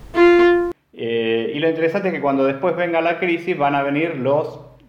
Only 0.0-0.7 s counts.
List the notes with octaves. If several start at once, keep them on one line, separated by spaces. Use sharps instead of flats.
F4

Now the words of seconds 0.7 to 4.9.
Eh, y lo interesante es que cuando después venga la crisis van a venir los